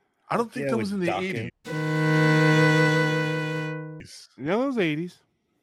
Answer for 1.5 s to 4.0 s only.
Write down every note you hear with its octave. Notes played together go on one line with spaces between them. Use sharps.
D#3 B4